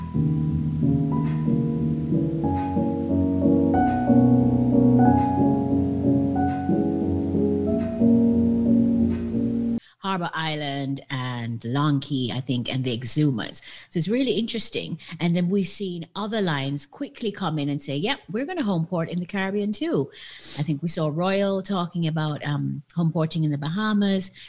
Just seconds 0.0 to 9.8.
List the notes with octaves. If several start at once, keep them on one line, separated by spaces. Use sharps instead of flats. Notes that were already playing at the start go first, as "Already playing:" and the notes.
Already playing: E1 B5
D#2 C#3
E1
D#2 C#3
D#2 B5
C#3 E3 A#3 C#4
D#2
C#3 E3 A#3 C#4
F#2 G#5
E3 A#3 C#4
F#2
E3 A#3 C#4
B1 F#5
B2 A#3 C#4
B1
B2 A#3 C#4
F#5
F#2 G#5
C#3 G#3 C#4
F#2
C#3 G#3 C#4
F#2 F#5
E3 G#3 C#4
F#2
E3 G#3 C#4
A#1 E5
A#2 F#3 A#3 C#4
A#1
A#2 F#3 A#3 C#4
A#1
A#2 A#3 C#4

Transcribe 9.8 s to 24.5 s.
Harbor Island and Long Key, I think, and the Exumas. So it's really interesting. And then we've seen other lines quickly come in and say, yep, we're going to home port in the Caribbean too. I think we saw Royal talking about um, home porting in the Bahamas,